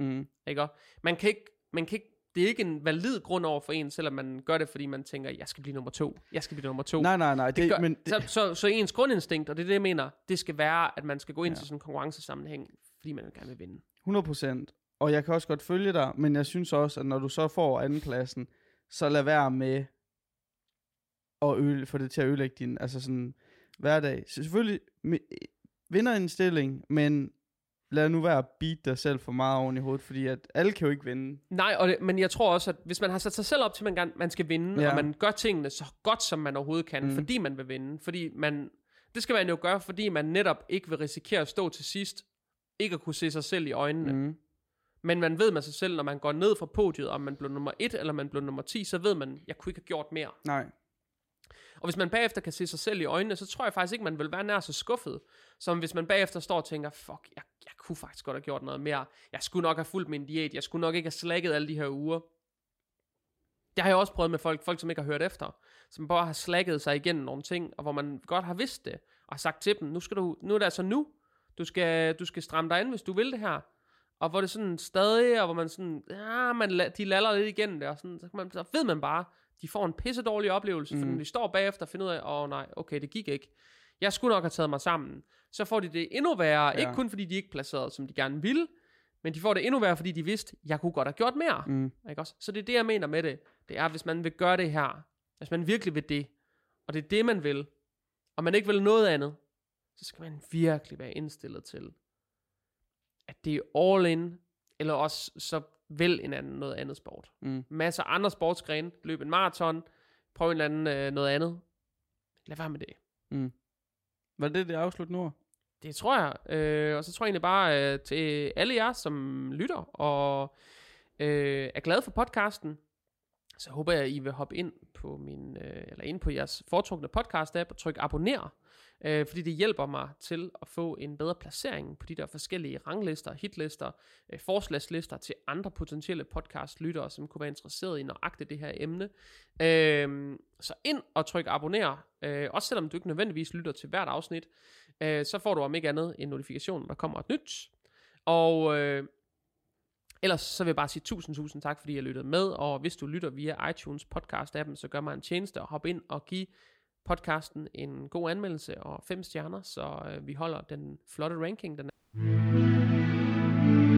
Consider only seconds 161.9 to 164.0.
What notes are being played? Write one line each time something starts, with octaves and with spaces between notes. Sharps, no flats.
A2 E3
B3 E4
B3 E4
A3 D4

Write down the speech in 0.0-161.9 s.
Mm. Ikke? Man kan ikke, man kan ikke det er ikke en valid grund over for en, selvom man gør det, fordi man tænker, jeg skal blive nummer to. Jeg skal blive nummer to. Nej, nej, nej. Det, det gør, men, det... Så, så, så ens grundinstinkt, og det er det, jeg mener, det skal være, at man skal gå ind ja. til sådan en konkurrencesammenhæng, fordi man gerne vil vinde. 100%. Og jeg kan også godt følge dig, men jeg synes også, at når du så får andenpladsen, så lad være med at øle, få det til at ødelægge din altså sådan, hverdag. Så selvfølgelig vinder en stilling, men lad nu være at beat dig selv for meget oven i hovedet, fordi at alle kan jo ikke vinde. Nej, og det, men jeg tror også, at hvis man har sat sig selv op til, at man, man skal vinde, ja. og man gør tingene så godt, som man overhovedet kan, mm. fordi man vil vinde, fordi man, det skal man jo gøre, fordi man netop ikke vil risikere at stå til sidst, ikke at kunne se sig selv i øjnene. Mm. Men man ved med sig selv, når man går ned fra podiet, om man blev nummer 1 eller man blev nummer 10, så ved man, jeg kunne ikke have gjort mere. Nej. Og hvis man bagefter kan se sig selv i øjnene, så tror jeg faktisk ikke, man vil være nær så skuffet, som hvis man bagefter står og tænker, fuck, jeg, jeg kunne faktisk godt have gjort noget mere. Jeg skulle nok have fulgt min diæt. Jeg skulle nok ikke have slækket alle de her uger. Det har jeg også prøvet med folk, folk som ikke har hørt efter, som bare har slækket sig igennem nogle ting, og hvor man godt har vidst det, og sagt til dem, nu, skal du, nu er det altså nu, du skal, du skal stramme dig ind, hvis du vil det her. Og hvor det sådan stadig, og hvor man sådan, ja, man, de laller lidt igennem det, og sådan, så, man, så ved man bare, de får en pisse dårlig oplevelse, mm. for når de står bagefter og finder ud af, åh oh, nej, okay, det gik ikke. Jeg skulle nok have taget mig sammen. Så får de det endnu værre, ja. ikke kun fordi de ikke placerede, som de gerne ville, men de får det endnu værre, fordi de vidste, jeg kunne godt have gjort mere. Mm. Ikke også? Så det er det, jeg mener med det. Det er, hvis man vil gøre det her, hvis man virkelig vil det, og det er det, man vil, og man ikke vil noget andet, så skal man virkelig være indstillet til, at det er all in, eller også så vel en anden, noget andet sport. Mm. Masser af andre sportsgrene, løb en maraton, prøv en eller anden øh, noget andet. Lad være med det. Mm. Var det det afslut nu? Det tror jeg. Øh, og så tror jeg egentlig bare øh, til alle jer, som lytter og øh, er glade for podcasten, så håber jeg, at I vil hoppe ind på min, øh, eller ind på jeres foretrukne podcast-app og trykke abonner, øh, fordi det hjælper mig til at få en bedre placering på de der forskellige ranglister, hitlister, øh, forslagslister til andre potentielle podcast-lyttere, som kunne være interesseret i nøjagtigt det her emne. Øh, så ind og tryk abonner, øh, også selvom du ikke nødvendigvis lytter til hvert afsnit, øh, så får du om ikke andet en notifikation, når der kommer et nyt. Og øh, Ellers så vil jeg bare sige tusind, tusind tak, fordi jeg lyttede med, og hvis du lytter via iTunes podcast-appen, så gør mig en tjeneste og hop ind og giv podcasten en god anmeldelse og fem stjerner, så øh, vi holder den flotte ranking, den